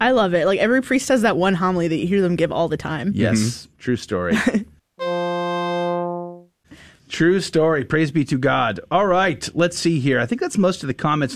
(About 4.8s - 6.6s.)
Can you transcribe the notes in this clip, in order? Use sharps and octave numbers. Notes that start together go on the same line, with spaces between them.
F3 C5